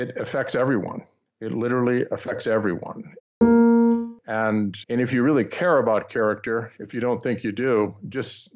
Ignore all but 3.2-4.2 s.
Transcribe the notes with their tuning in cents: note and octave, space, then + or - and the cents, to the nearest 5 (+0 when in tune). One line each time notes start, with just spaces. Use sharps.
A#3 +0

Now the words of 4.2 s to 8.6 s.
And and if you really care about character, if you don't think you do, just